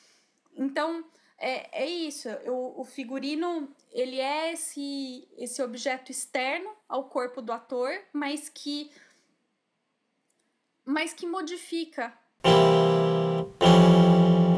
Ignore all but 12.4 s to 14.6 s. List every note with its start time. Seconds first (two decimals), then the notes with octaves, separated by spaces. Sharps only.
12.45 C3 E3 G3 A#3 E4
13.61 F2 E3 G3 C#4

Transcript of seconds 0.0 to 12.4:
Então, é, é isso. O, o figurino, ele é esse, esse objeto externo ao corpo do ator, mas que mas que modifica